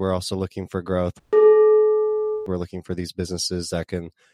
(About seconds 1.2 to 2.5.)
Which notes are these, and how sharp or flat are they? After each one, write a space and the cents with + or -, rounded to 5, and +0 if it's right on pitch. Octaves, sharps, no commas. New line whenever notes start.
A4 -45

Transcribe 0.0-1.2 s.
We're also looking for growth.